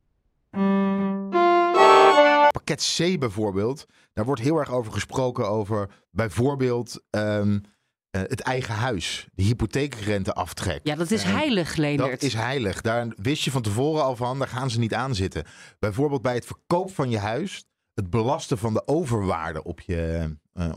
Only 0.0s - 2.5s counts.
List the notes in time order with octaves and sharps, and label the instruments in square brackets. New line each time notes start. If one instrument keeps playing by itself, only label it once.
[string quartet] G3
F4
[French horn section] D2 D#3 G4 [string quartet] E5 A5 C#6
[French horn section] D4 [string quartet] F#5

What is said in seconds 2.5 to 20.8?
Pakket C bijvoorbeeld, daar wordt heel erg over gesproken over bijvoorbeeld ehm, eh, het eigen huis, de hypotheekrenteaftrek. Ja, dat is Eh, heilig, Leendert. Dat is heilig. Daar wist je van tevoren al van, daar gaan ze niet aan zitten. Bijvoorbeeld bij het verkoop van je huis, het belasten van de overwaarde op je, eh,